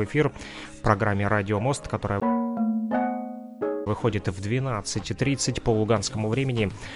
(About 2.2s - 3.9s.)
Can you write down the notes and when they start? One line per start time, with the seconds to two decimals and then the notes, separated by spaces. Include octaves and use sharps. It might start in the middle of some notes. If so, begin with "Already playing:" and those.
2.21 A#3 A#4 C#5 F#5 B5
2.57 A3
2.91 B3 C5 D#5 F#5 A5
3.61 D#4 G#4 C#5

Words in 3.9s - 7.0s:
выходит в 12.30 по луганскому времени